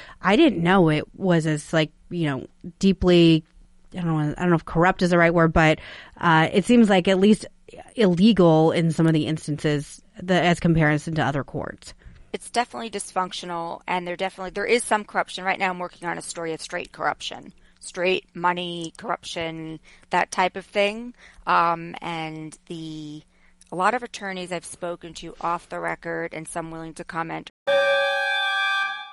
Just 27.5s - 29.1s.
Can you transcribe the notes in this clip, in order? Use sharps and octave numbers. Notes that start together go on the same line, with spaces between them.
C#5 G5 G#5 D6